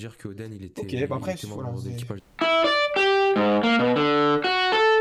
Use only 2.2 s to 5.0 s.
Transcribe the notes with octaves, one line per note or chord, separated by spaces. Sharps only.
E4
D5
G4
G#2
A#3
B2
D3
F#4
A4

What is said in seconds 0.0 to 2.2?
dire que Oden, il était, Ok, il bah après, était voilà, membre de l'équipage